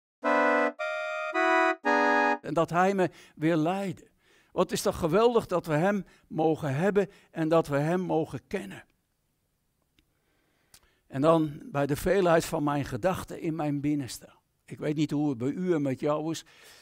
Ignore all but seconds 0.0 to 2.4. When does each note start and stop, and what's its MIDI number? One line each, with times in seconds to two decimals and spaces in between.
0.24 0.67 59
0.24 0.67 62
0.24 0.67 71
0.24 0.67 72
0.24 0.67 76
0.80 1.30 75
0.80 1.30 77
0.80 1.30 86
0.80 1.30 87
1.34 1.71 64
1.34 1.71 66
1.34 1.71 83
1.34 1.71 87
1.85 2.33 59
1.85 2.33 62
1.85 2.33 68
1.85 2.33 80
1.85 2.33 82